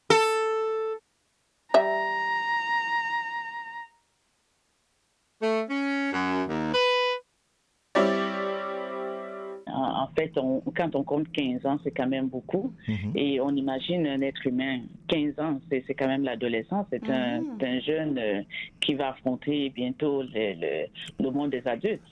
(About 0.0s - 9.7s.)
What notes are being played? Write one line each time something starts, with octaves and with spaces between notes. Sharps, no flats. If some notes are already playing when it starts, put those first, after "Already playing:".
A4
G3 E5 A#5
A3
C#4
F#2
D#2
B4
G3 C4 E4 G4 C#5 D5